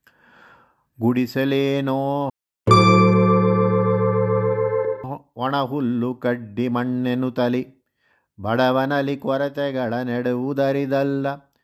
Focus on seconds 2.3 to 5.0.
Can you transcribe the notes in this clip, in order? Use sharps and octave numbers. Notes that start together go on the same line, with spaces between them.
A2 F#3 A4 C5 D6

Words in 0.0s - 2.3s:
ಗುಡಿಸಲೇನೋ